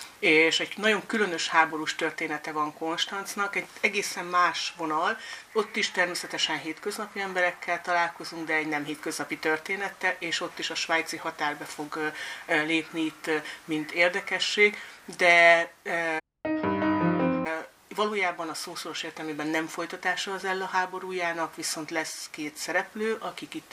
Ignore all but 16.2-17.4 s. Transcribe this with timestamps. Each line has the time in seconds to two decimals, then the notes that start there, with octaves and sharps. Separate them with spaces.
16.45 D#4
16.63 G2
16.82 D#4
17.01 F3
17.19 C4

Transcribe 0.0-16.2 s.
és egy nagyon különös háborús története van Konstancnak, egy egészen más vonal, ott is természetesen hétköznapi emberekkel találkozunk, de egy nem hétköznapi története, és ott is a svájci határbe fog lépni itt, mint érdekesség, de